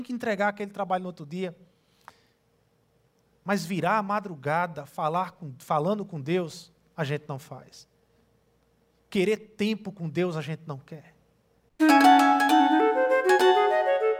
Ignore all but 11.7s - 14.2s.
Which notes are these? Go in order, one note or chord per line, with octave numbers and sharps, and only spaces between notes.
D#4
C#4 E5 G#5
G#5
F#5 A5
E5 G#5
G#5
D#4 F#5 A5
C#4
D#4
A4
C5
C5
F#4 G#5
F#4 F#5 A5
G#4
D#5
C#5
A4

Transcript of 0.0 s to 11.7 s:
que entregar aquele trabalho no outro dia. Mas virar a madrugada, falar com, falando com Deus, a gente não faz. Querer tempo com Deus, a gente não quer.